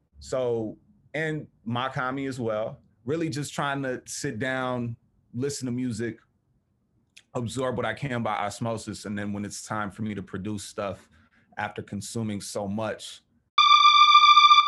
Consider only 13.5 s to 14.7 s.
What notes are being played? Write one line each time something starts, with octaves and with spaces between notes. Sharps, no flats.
D6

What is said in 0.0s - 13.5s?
So, and Mach-Hommy as well. Really just trying to sit down, listen to music, absorb what I can by osmosis. And then when it's time for me to produce stuff after consuming so much,